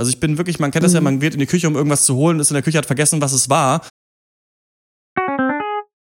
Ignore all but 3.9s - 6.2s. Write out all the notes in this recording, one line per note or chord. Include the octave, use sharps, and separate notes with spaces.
F#4
C#4
C4
D4
G#4